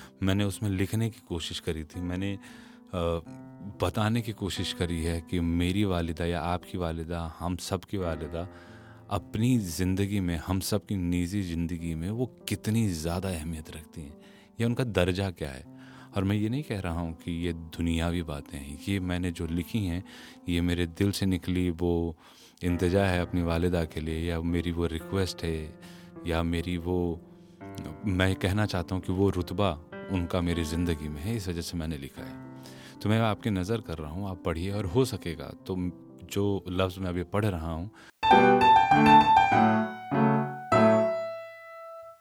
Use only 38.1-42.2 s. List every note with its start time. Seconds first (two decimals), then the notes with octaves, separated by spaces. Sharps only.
38.23 A5
38.31 B2 G3 B3 G5
38.61 A5
38.76 G5
38.91 D3 A3 G5
39.06 A5
39.21 A5
39.36 G5
39.52 A2 F#3 A3 F#5
40.11 C#3 F#3 A3
40.72 A2 F#3 A3 E5